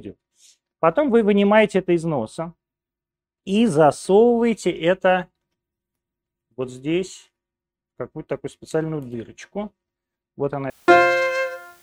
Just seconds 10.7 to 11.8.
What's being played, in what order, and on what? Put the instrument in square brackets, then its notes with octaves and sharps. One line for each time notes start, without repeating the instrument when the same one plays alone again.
[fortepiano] F4 [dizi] C5